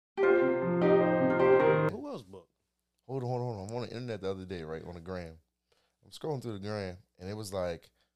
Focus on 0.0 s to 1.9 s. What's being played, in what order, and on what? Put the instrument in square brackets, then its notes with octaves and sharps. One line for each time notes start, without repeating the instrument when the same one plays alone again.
[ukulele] G4
[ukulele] F4 [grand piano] C5
[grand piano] C3
F3
[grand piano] D#4 [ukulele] G4
[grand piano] C5
C3
[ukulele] F4
[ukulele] G4 [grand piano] C5
[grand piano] D#3 [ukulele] A#4